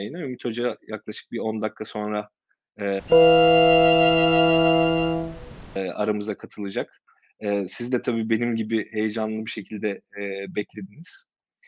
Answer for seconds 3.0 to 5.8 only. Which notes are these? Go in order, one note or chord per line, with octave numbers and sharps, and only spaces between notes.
E3 B4 E5 F5 F7